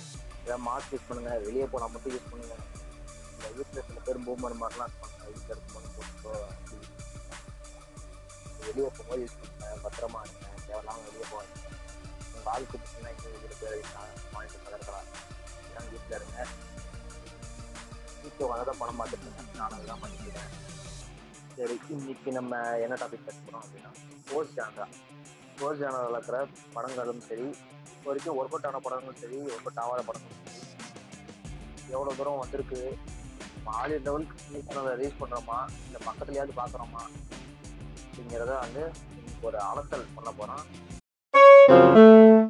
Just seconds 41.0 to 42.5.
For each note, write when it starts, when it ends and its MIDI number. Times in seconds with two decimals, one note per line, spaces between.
41.34 41.64 73
41.69 41.91 42
41.69 41.91 49
41.69 41.91 53
41.69 41.91 60
41.69 41.91 61
41.95 42.42 57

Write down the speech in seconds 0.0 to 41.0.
ஏதாவது மாஸ்க் யூஸ் பண்ணுங்க. வெளியே போனால் மட்டும் யூஸ் பண்ணுங்க. இந்த வீட்டில் சில பேர் மூவ்மெண்ட் மாதிரிலாம் இருப்பாங்க. வீட்டில் இருக்கும்போது போட்டு வெளியே போகும்போது யூஸ் பண்ணுங்க. பத்திரமா இருங்க. தேவையில்லாமல் வெளியே போகாதீங்க. உங்கள் ஆளுக்கு பேர் மாநில தகர்க்கலாம் எல்லாம் வீட்டில் இருங்க. வீட்டில் உட்காந்து தான் பணம் பார்த்துட்டு இருக்கேன் நான் அதெல்லாம் பண்ணிக்கிறேன். சரி இன்னைக்கு நம்ம என்ன டாபிக் பேச போகிறோம் அப்படின்னா ஸ்போர்ட்ஸ் ஜானரா ஸ்போர்ட்ஸ் ஜானரில் இருக்கிற படங்களும் சரி இப்போ வரைக்கும் ஒர்க் அவுட் ஆன படங்களும் சரி ஒர்க் அவுட் ஆகாத படங்களும் சரி எவ்வளோ தூரம் வந்திருக்கு ஆலியர் லெவலுக்கு ரீச் பண்ணுறோமா இல்லை பக்கத்துலையாவது பார்க்குறோமா அப்படிங்கிறத வந்து ஒரு அலத்தல் பண்ண போகிறோம்